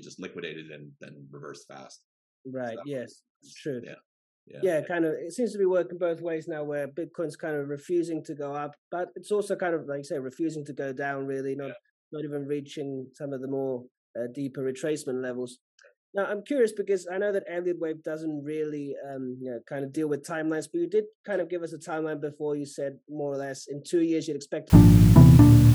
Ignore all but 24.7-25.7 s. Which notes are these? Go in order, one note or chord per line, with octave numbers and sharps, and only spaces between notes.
G#1 A#2 F3 D4
D#1 C3 E3 B3
D1 A#2 D4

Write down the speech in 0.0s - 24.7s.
just liquidated and then reversed fast. Right. So yes. It's true. Yeah. Yeah. yeah, kind of. It seems to be working both ways now, where Bitcoin's kind of refusing to go up, but it's also kind of like you say, refusing to go down. Really, not yeah. Not even reaching some of the more uh, deeper retracement levels. Now, I'm curious because I know that Elliott Wave doesn't really, um, you know, kind of deal with timelines, but you did kind of give us a timeline before. You said more or less in two years you'd expect